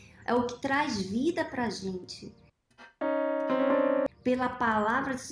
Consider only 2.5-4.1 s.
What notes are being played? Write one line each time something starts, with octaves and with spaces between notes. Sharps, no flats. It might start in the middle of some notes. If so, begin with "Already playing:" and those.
C#4 D#4
C4
C#4
C4 D4